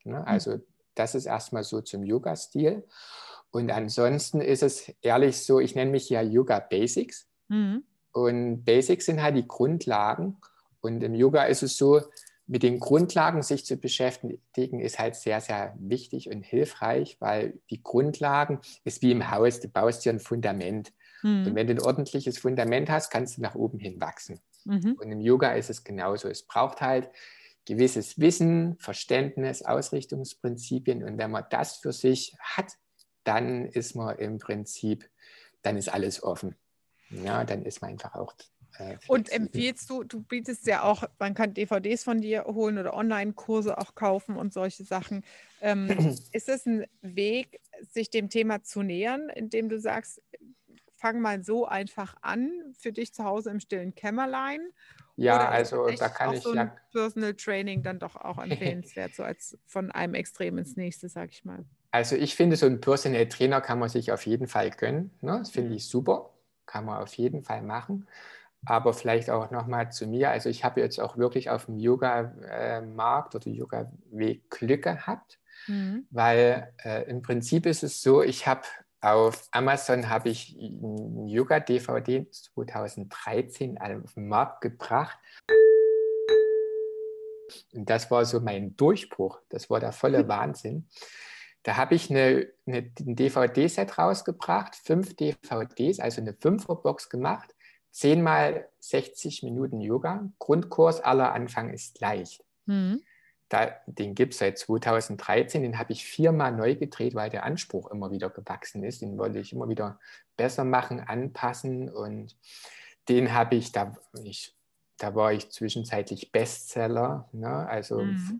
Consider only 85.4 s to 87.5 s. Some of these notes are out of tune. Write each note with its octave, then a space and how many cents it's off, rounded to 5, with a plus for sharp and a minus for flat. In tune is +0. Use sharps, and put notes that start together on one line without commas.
A4 +0
A4 -15